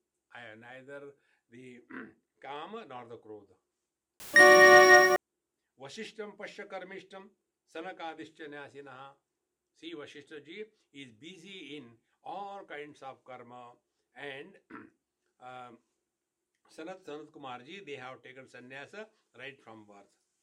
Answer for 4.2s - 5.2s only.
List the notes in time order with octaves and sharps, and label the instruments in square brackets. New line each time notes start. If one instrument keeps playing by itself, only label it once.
[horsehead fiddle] F#4 D5 [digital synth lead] A#6